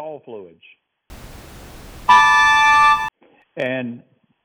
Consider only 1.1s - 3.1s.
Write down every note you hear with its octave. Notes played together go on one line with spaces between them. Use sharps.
A5 B5 D6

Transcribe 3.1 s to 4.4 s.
And